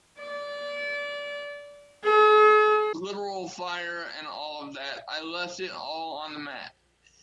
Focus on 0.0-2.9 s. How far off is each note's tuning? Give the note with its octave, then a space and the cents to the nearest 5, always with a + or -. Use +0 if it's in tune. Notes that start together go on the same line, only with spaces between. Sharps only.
D5 -25
G#4 +45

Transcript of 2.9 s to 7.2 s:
literal fire, and all of that. I left it all on the mat.